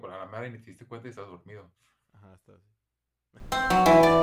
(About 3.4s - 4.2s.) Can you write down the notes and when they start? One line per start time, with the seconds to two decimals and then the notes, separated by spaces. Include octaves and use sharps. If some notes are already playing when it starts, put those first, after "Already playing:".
3.52 C4
3.70 F#3
3.86 E3
4.03 D5